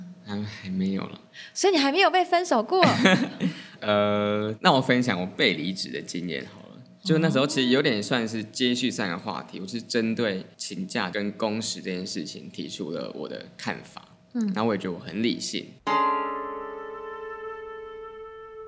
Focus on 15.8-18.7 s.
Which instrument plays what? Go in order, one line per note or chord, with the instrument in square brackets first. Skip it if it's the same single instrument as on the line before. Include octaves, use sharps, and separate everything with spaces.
[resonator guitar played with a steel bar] G#3 C#4 D4 [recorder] A4